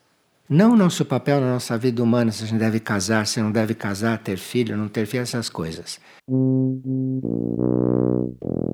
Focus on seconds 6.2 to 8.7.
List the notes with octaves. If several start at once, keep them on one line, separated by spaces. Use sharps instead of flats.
C3
C3
A#1
B1
E1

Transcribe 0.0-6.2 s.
não o nosso papel na nossa vida humana, se a gente deve casar, se não deve casar, ter filho, não ter filho, essas coisas.